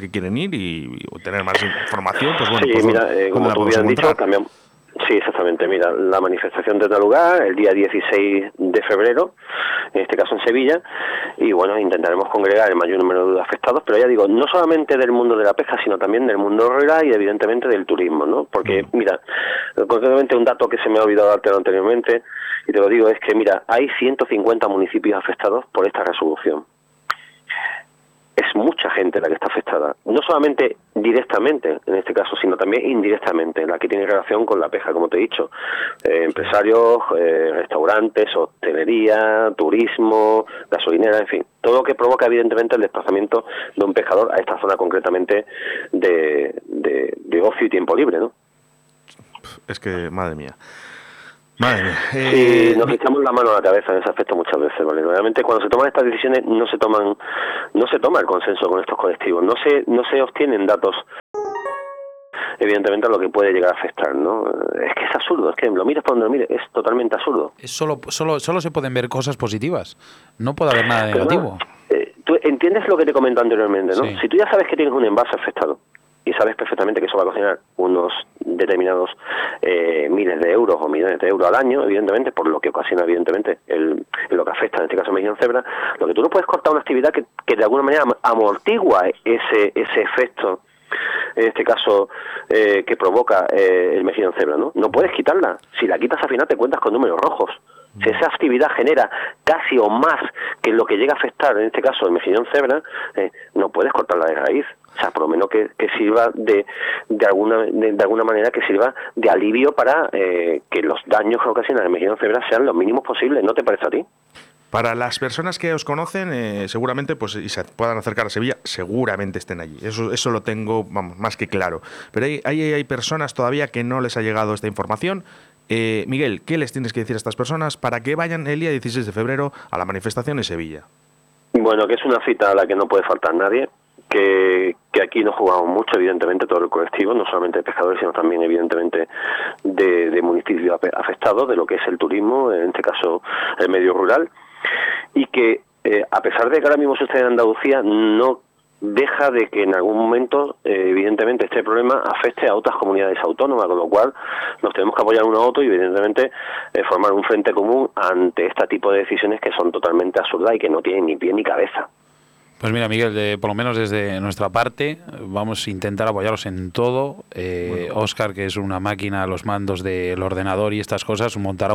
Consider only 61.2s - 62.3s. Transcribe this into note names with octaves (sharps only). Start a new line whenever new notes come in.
G#4
G4
A#5
C#5